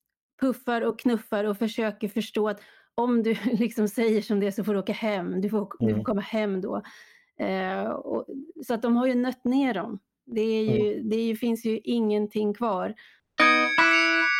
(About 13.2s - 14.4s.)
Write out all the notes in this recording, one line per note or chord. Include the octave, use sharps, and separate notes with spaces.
B3 D#4 D#5 G#6 C#7 D7
E4 D6 F#6 B6
C#7 F7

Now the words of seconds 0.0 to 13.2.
puffar och knuffar och försöker förstå att om du liksom säger som det så får du åka hem, du får, mm. du får mm. komma hem då. Eh, och, så att de har ju nött ner dem. Det, är ju, mm. det är ju, finns ju ingenting kvar.